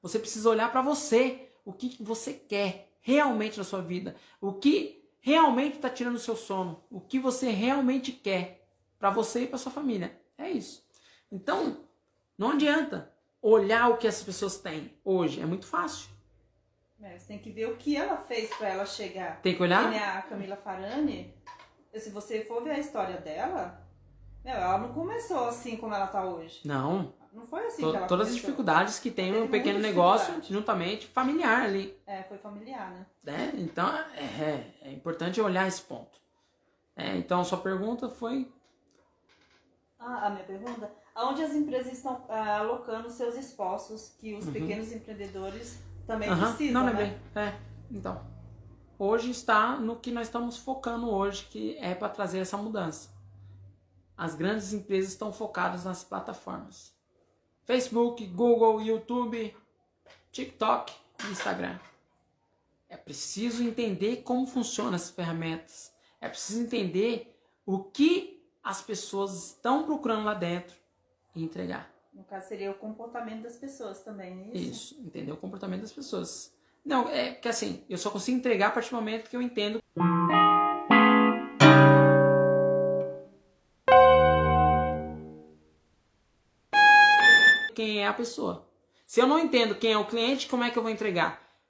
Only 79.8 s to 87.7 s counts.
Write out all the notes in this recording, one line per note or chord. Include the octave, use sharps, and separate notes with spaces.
E3 F3
D#4 F4 G#4
A3 B3 C#4 F4 G#4 B4
C#3 G3 C#4 D#4
D#2 C5 F#5
G#5
A6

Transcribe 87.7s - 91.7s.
quem é a pessoa. Se eu não entendo quem é o cliente, como é que eu vou entregar?